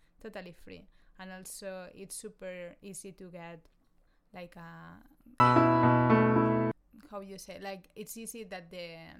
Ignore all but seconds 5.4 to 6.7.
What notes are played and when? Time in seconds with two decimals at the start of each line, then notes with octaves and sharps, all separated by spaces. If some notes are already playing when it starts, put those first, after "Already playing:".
Already playing: B2 B5 E6
5.56 E4
5.83 B2
6.10 A3
6.36 E4